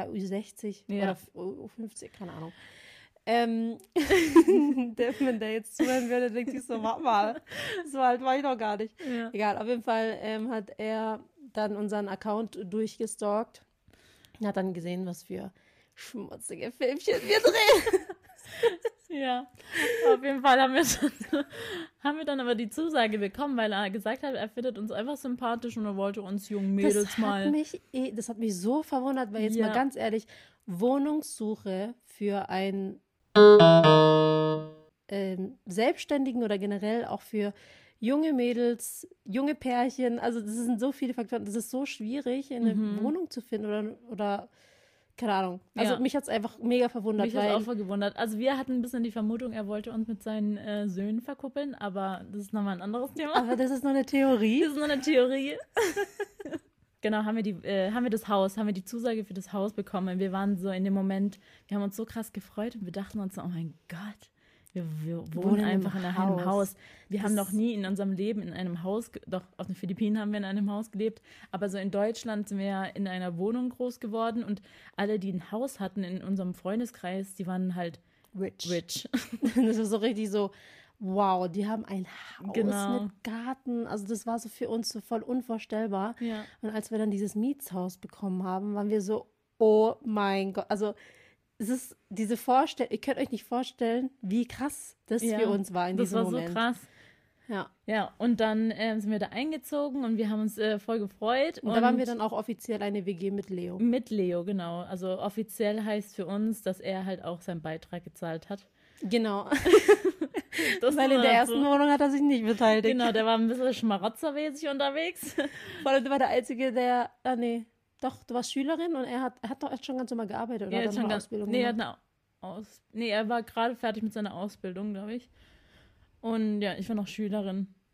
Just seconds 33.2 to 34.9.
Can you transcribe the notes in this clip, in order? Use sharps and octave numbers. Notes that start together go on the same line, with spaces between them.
G#3
E3
D#3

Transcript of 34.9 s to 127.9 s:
ähm, Selbstständigen oder generell auch für junge Mädels, junge Pärchen, also das sind so viele Faktoren, das ist so schwierig, eine Wohnung zu finden oder, oder keine Ahnung. Also Mhm. Ja. mich hat es einfach mega verwundert, Mich hat auch voll gewundert. Also wir hatten ein bisschen die Vermutung, er wollte uns mit seinen äh, Söhnen verkuppeln, aber das ist nochmal ein anderes Thema. aber das ist nur eine Theorie. Das ist nur eine Theorie. genau, haben wir, die, äh, haben wir das Haus, haben wir die Zusage für das Haus bekommen. Wir waren so in dem Moment, wir haben uns so krass gefreut und wir dachten uns so, oh mein Gott, wir, wir wohnen, Wohnen einfach in einem Haus. Haus. Wir haben Das- noch nie in unserem Leben in einem Haus, doch auf den Philippinen haben wir in einem Haus gelebt, aber so in Deutschland sind wir ja in einer Wohnung groß geworden und alle, die ein Haus hatten in unserem Freundeskreis, die waren halt Rich. rich. Das ist so richtig so, wow, die haben ein Haus Genau. mit Garten. Also das war so für uns so voll unvorstellbar. Ja. Und als wir dann dieses Mietshaus bekommen haben, waren wir so, oh mein Gott. Also es ist diese Vorstellung, ihr könnt euch nicht vorstellen, wie krass das Ja, für uns war in das diesem war Moment. so krass. Ja. Ja, und dann ähm, sind wir da eingezogen und wir haben uns äh, voll gefreut. Und, da waren wir dann auch offiziell eine WG mit Leo. mit Leo, genau. Also offiziell heißt für uns, dass er halt auch seinen Beitrag gezahlt hat. Genau. Das Weil in war der ersten Wohnung hat er sich nicht beteiligt. Genau, der war ein bisschen schmarotzermäßig unterwegs. Vor allem, war der Einzige, der, ah nee, doch, du warst Schülerin und er hat, er hat doch echt schon ganz normal gearbeitet, oder? er hat hat er ganz, Ausbildung nee, er hat eine Aus, nee, er war gerade fertig mit seiner Ausbildung, glaube ich. Und ja, ich war noch Schülerin.